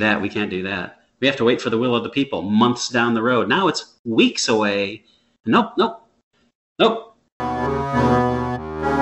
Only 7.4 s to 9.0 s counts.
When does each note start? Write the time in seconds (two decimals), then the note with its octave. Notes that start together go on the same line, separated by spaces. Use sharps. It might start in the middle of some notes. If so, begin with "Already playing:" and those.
Already playing: D#2 B2 B3
7.63 C#3
7.93 D#2 B2 B3
8.23 D#2
8.52 D#2
8.82 C#3 C#4